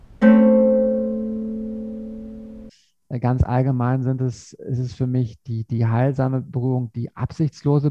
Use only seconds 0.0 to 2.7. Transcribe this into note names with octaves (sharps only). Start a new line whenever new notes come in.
A3 C4 C#4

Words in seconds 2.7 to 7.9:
äh, ganz allgemein sind es, ist es für mich die, die heilsame Berührung, die absichtslose